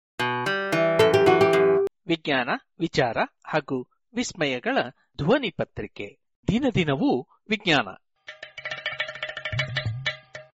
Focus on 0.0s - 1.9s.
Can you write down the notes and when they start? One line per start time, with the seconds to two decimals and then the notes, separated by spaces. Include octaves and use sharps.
0.19 B2
0.46 G3
0.72 E3
0.99 F#2 A4
1.14 G4
1.26 E3 F#4
1.41 G4
1.53 F#2